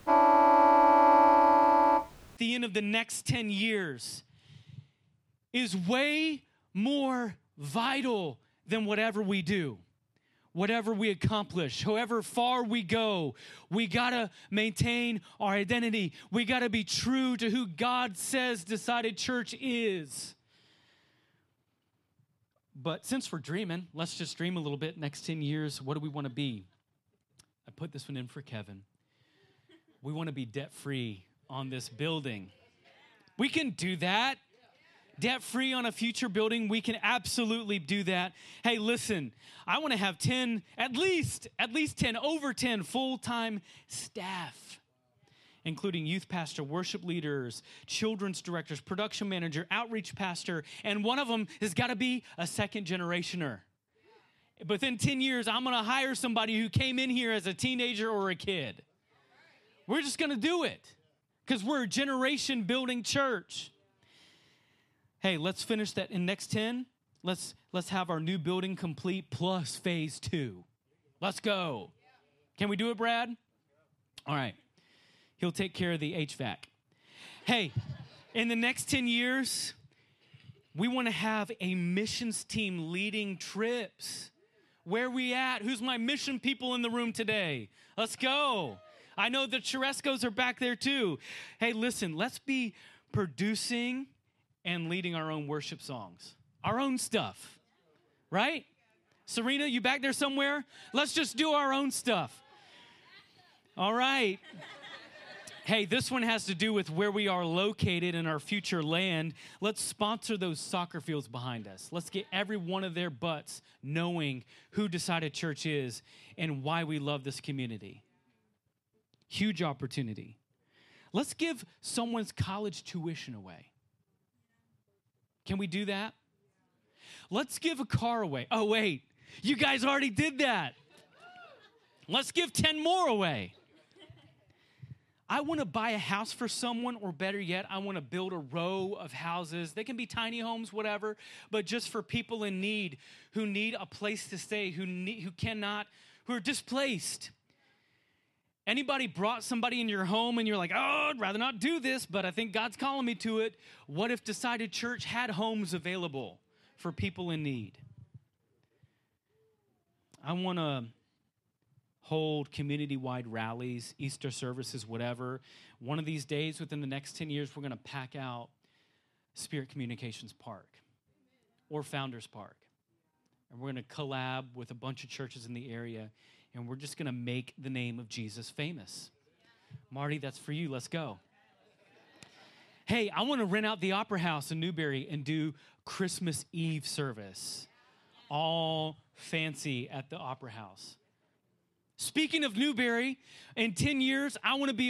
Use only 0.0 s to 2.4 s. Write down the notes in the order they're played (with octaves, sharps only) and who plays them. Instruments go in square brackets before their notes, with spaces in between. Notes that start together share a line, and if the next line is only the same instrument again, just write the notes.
[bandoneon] C#4 D4 E4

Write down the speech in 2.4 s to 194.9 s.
the end of the next 10 years is way more vital than whatever we do, whatever we accomplish, however far we go. We got to maintain our identity. We got to be true to who God says Decided Church is. But since we're dreaming, let's just dream a little bit. Next 10 years, what do we want to be? I put this one in for Kevin. We want to be debt free on this building. We can do that debt free on a future building, we can absolutely do that. Hey, listen, I want to have 10, at least, at least 10, over 10 full time staff, including youth pastor, worship leaders, children's directors, production manager, outreach pastor, and one of them has got to be a second generationer. Within 10 years, I'm going to hire somebody who came in here as a teenager or a kid. We're just going to do it because we're a generation building church hey, let's finish that in next 10. Let's let's have our new building complete plus phase 2. Let's go. Can we do it, Brad? All right. He'll take care of the HVAC. Hey, in the next 10 years, we want to have a missions team leading trips. Where we at? Who's my mission people in the room today? Let's go. I know the Cherescos are back there too. Hey, listen, let's be producing and leading our own worship songs, our own stuff, right? Serena, you back there somewhere? Let's just do our own stuff. All right. Hey, this one has to do with where we are located in our future land. Let's sponsor those soccer fields behind us. Let's get every one of their butts knowing who Decided Church is and why we love this community. Huge opportunity. Let's give someone's college tuition away. Can we do that? Let's give a car away. Oh, wait, you guys already did that. Let's give 10 more away. I want to buy a house for someone, or better yet, I want to build a row of houses. They can be tiny homes, whatever, but just for people in need who need a place to stay, who, need, who cannot, who are displaced. Anybody brought somebody in your home and you're like, oh, I'd rather not do this, but I think God's calling me to it. What if Decided Church had homes available for people in need? I want to hold community wide rallies, Easter services, whatever. One of these days within the next 10 years, we're going to pack out Spirit Communications Park or Founders Park. And we're going to collab with a bunch of churches in the area and we're just going to make the name of Jesus famous. Marty, that's for you. Let's go. Hey, I want to rent out the Opera House in Newberry and do Christmas Eve service. All fancy at the Opera House. Speaking of Newberry, in 10 years, I want to be